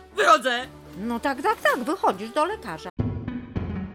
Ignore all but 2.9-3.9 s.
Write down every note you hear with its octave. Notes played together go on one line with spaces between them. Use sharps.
G#2 B3
B3
F2 G#3
G#3
F#3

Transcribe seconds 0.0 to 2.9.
Wychodzę. No tak, tak, tak, wychodzisz do lekarza.